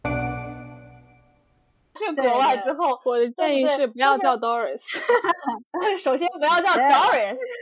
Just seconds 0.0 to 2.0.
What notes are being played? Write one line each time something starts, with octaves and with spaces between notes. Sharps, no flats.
B1 D4 F#5 D6 D7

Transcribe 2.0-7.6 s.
去国外之后，我的建议是不要叫 Doris。首先不要叫 Doris，